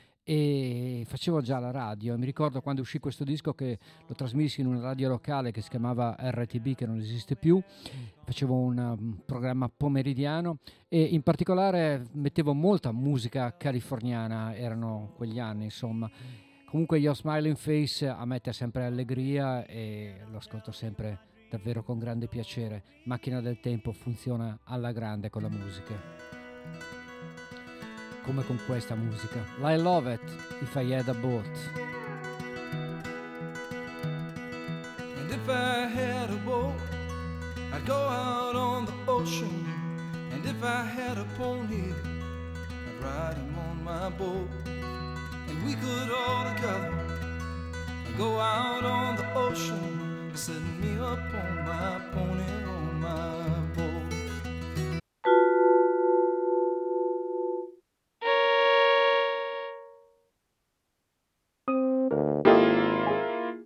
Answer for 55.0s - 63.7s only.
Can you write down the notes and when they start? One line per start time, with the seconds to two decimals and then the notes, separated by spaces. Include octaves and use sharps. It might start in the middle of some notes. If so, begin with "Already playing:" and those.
55.24 F4 F#4 B4 A5
58.23 A#4 C#5
61.68 C4 D#6
62.11 D2 A#4
62.45 G#1 A#3 E4 F4 G4 A4 D#5
63.07 G#4 G#5